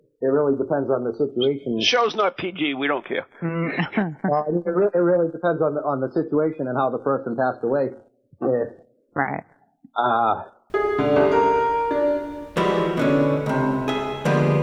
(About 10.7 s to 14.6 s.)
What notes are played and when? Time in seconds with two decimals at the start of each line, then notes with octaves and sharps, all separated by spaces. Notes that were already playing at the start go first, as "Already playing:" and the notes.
10.74 G#4
10.98 D3
11.16 C2
11.31 A#4
11.91 D4
12.57 E3 F3 G3 G#3 E4 F#4
12.97 B2 D3 C#4
13.46 C#2 C3
13.88 G#4 E5
14.25 D3 F3 G3 G#3 A#3 B3